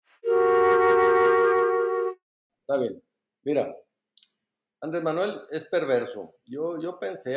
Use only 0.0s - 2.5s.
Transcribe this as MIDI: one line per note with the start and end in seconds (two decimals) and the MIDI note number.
0.24 2.08 66
0.24 2.08 67
0.24 2.08 70